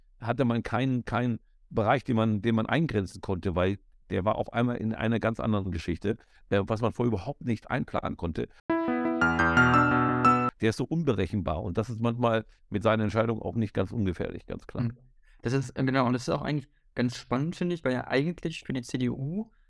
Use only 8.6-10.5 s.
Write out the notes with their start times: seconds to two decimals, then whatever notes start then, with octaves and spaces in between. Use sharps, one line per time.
8.70 E4
8.88 B3
9.05 E4
9.21 E2 F6
9.39 E2 G6
9.57 B2 F6
9.74 D4 E6
9.91 B2
10.09 B2
10.25 B3 E6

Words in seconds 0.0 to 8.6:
hatte man keinen, keinen Bereich, den man, den man eingrenzen konnte, weil der war auf einmal in einer ganz anderen Geschichte, äh, was man vorher überhaupt nicht einplanen konnte.